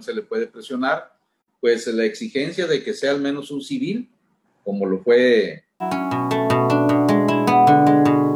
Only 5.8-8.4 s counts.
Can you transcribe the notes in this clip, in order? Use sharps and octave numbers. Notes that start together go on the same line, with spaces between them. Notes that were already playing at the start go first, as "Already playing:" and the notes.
Already playing: F#3 E4
C#4
B2
A3
B2
D4
B2
G#3
E4
B3
D3
G#3
B2